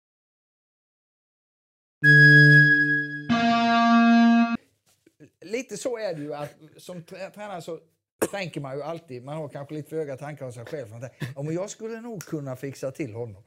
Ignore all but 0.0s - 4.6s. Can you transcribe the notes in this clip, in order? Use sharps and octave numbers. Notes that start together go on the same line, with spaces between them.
D3 G#6
A#3 F5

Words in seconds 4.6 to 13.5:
lite så är det ju att som trä- tränare så tänker man ju alltid, man har kanske lite för höga tankar om sig själv. Ja, men jag skulle nog kunna fixa till honom.